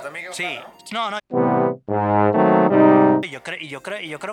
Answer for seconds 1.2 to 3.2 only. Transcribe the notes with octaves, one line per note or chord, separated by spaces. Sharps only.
A2 C3 E3 G3 B3
G#2
D#3 F#3 A3 A#3 C4 D#4
G#2 C3 G3 D#4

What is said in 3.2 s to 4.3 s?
y yo creo, y yo creo, y yo creo